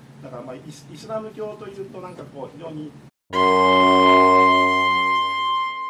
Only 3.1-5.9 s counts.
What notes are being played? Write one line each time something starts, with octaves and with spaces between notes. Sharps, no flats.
F#2 C6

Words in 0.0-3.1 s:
だからまあイスラム教というとなんかこう非常に